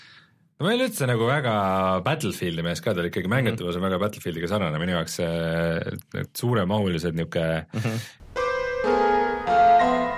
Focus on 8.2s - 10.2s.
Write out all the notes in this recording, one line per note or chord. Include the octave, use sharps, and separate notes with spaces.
B4 C5 D6
A3 B3 G#4 A#4
F2 A3 F5
B3 E5 C6 A#6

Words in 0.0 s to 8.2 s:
no ma ei ole üldse nagu väga Battlefieldi mees ka, ta ikkagi mängitavus on väga Battlefieldiga sarnane, minu jaoks see need suuremahulised niisugune mm -hmm.